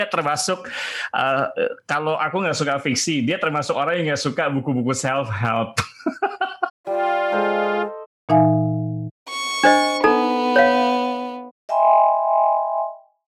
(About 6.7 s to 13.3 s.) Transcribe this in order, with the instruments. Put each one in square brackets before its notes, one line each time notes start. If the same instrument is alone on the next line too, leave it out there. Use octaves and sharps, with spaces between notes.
[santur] G3 [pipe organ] F4 [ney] D5
[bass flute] G#3 [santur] A4 C5 D#5
[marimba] A#2 E3 D#4 E5 F5 G#5
[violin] C#6
[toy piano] D4 C5 D#5
[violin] B3 [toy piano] D#4 A4 A#5
[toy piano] C#5 F5
[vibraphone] D#5 E5 G5 G#5 B5 C6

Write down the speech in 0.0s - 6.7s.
termasuk eh, kalau aku nggak suka fiksi dia termasuk orang yang nggak suka buku-buku self help.